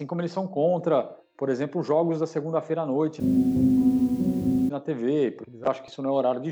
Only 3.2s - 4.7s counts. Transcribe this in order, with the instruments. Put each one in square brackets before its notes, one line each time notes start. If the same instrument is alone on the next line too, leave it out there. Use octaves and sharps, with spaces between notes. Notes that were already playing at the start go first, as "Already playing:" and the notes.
Already playing: [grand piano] G#1 F#3
B3
G#1
B3
B3
F#3
G#1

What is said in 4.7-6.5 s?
na TV, porque eles acham que isso não é horário de